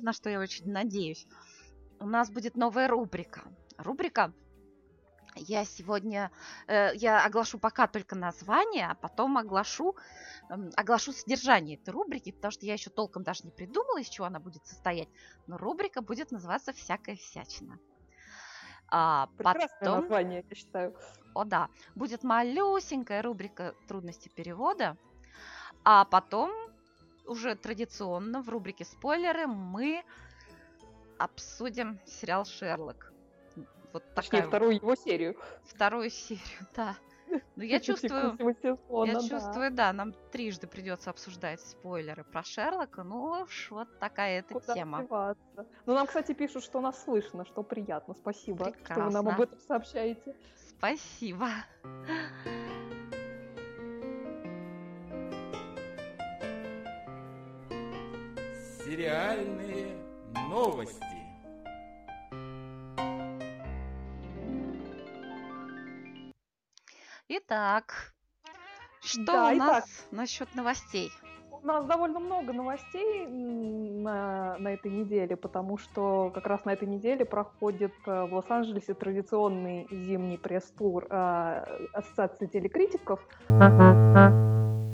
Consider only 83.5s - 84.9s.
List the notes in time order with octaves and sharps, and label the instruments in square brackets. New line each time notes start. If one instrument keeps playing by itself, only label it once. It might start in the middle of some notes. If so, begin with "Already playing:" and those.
Already playing: [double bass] A2
[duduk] G3
F#3
G3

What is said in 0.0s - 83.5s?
на что я очень надеюсь, у нас будет новая рубрика. Рубрика я сегодня э, я оглашу пока только название, а потом оглашу эм, оглашу содержание этой рубрики, потому что я еще толком даже не придумала, из чего она будет состоять. Но рубрика будет называться "Всякая всячина". А Прекрасное потом, название, я считаю. о да, будет малюсенькая рубрика трудности перевода, а потом уже традиционно в рубрике спойлеры мы обсудим сериал Шерлок. Вот Точнее, такая вторую его серию. вторую серию, да. Ну, я чувствую, Текущего сезона, я да. чувствую, да, нам трижды придется обсуждать спойлеры про Шерлока. Ну уж вот такая эта тема. Ну, нам, кстати, пишут, что нас слышно, что приятно. Спасибо, что вы нам об этом сообщаете. Спасибо. Сериальные новости. Итак, что Да, у итак. нас насчет новостей? У нас довольно много новостей на, на этой неделе, потому что как раз на этой неделе проходит э, в Лос-Анджелесе традиционный зимний пресс-тур э, Ассоциации телекритиков,